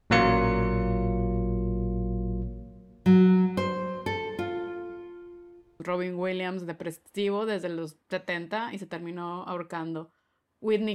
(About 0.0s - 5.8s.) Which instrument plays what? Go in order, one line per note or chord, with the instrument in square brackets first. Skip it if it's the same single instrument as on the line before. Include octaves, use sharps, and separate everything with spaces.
[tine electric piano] A1 A#2 F#3 A#3 F4 C#7
[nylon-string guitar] F#3
C5
A4
F4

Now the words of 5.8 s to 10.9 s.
Robin Williams, depresivo desde los 70 y se terminó ahorcando. Whitney